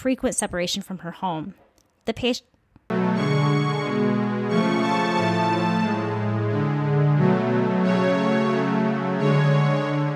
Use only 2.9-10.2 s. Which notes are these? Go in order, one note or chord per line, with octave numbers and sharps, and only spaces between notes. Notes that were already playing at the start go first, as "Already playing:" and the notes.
Already playing: B2 F#3 A3
D3 G#3 C#6
B2 G#3
C#3 F3 A3 C#6
A5
A2 F3 A3 A5
A2 G#3
D3 G#3
B2 F#3 A3
C#3 F#3 A3 C#5
C#3 F#3 A3
D3 G#3 C#5
D3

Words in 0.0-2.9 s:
frequent separation from her home. The, pa-